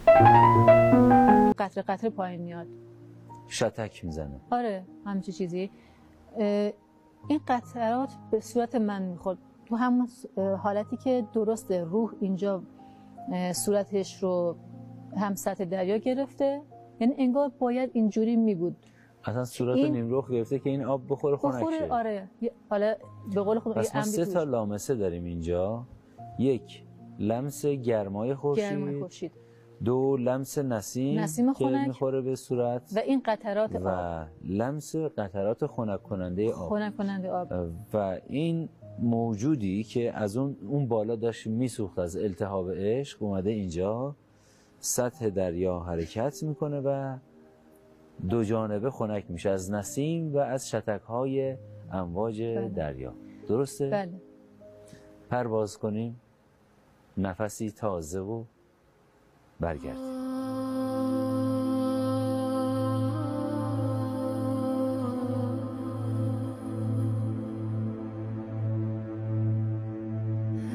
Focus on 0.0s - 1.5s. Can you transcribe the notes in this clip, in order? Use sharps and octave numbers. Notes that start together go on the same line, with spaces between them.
E5
G5
A#2
G#5
A#5
B5
A#2
E5
B3
G5
G#3 G#5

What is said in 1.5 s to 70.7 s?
قطره قطره پایین میاد. شتک می‌زنه. آره همچی چیزی. این قطرات به صورت من می‌خورد. تو همون حالتی که درسته روح اینجا صورتش رو هم سطح دریا گرفته یعنی انگار باید اینجوری می بود اصلا صورت این- نیمرخ گرفته که این آب بخوره خنک بخوره آره. حالا به قول خود پس ما سه تا. لامسه داریم اینجا. یک لمس گرمای گرمای خورشید. دو لمس نسیم, نسیم که. می‌خوره به صورت. و این قطرات آب. و لمس قطرات خنک کننده آب. خنک کننده آب. و این موجودی که از اون اون بالا داشت میسوخت از التهاب عشق اومده اینجا. سطح دریا حرکت می‌کنه و دو جانبه خنک میشه از نسیم و از شتک های امواج بله. دریا درسته؟ بله پرواز کنیم نفسی تازه و برگردیم